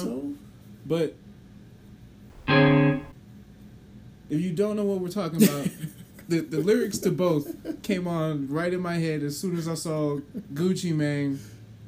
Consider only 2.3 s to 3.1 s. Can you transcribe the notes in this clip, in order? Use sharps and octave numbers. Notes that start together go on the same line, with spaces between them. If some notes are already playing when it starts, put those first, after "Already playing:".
D3 C4 G#4 C#5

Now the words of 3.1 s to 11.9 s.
if you don't know what we're talking about, the the lyrics to both came on right in my head as soon as I saw Gucci Mane